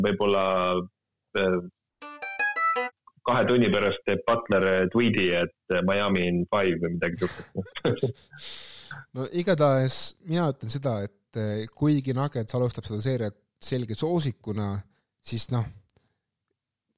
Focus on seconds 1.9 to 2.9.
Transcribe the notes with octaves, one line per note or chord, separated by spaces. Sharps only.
D4
G5
G#5
E5
B3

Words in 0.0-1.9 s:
võib-olla äh,